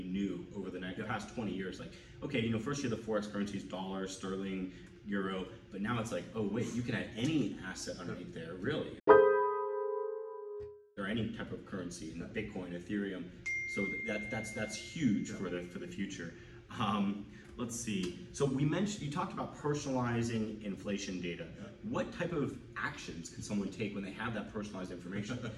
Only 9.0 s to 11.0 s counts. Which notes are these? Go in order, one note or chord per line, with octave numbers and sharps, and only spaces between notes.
G#4 A4 C5 B5 D#6 G6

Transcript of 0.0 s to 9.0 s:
new over the next, past 20 years. Like, okay, you know, first you had the forex currencies, dollar, sterling, euro, but now it's like, oh wait, you can add any asset underneath there, really,